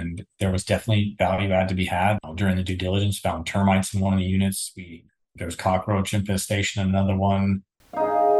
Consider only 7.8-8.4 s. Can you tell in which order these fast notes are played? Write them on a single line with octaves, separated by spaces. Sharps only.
F5 D#4 G#4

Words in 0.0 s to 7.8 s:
And there was definitely value add to be had during the due diligence. Found termites in one of the units. We there was cockroach infestation in another one.